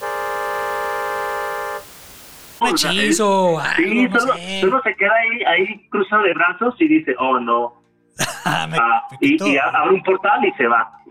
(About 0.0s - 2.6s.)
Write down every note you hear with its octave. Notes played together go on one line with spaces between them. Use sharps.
G#4 A#4 C5 D5